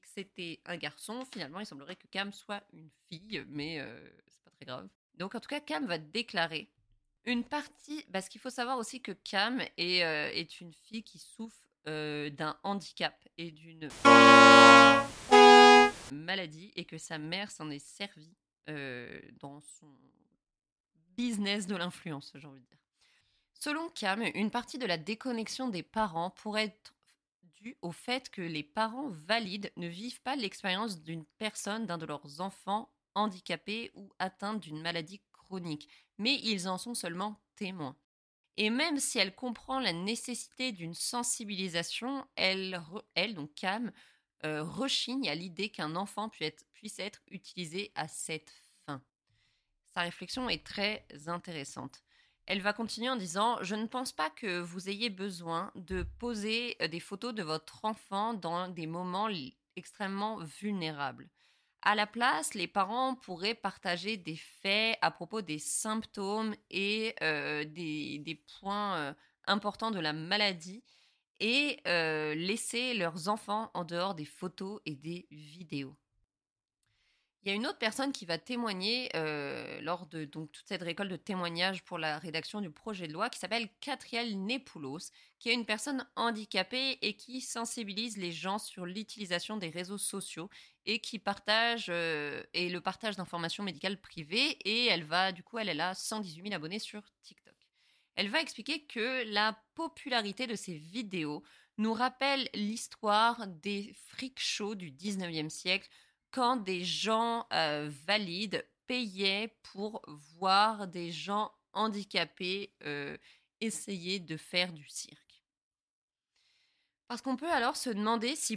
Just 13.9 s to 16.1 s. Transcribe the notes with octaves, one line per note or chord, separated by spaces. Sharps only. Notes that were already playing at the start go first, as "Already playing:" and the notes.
A#2 C#4
B3 G#4